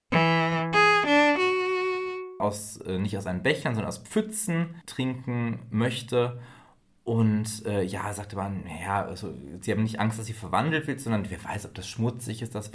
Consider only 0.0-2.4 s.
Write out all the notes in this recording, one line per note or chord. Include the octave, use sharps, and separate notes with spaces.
E3
G#4
D4
F#4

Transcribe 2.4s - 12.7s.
aus, äh, nicht aus einem Bechern, sondern aus Pfützen trinken möchte. Und äh, ja, sagte man, naja, also, sie haben nicht Angst, dass sie verwandelt wird, sondern wer weiß, ob das schmutzig ist, das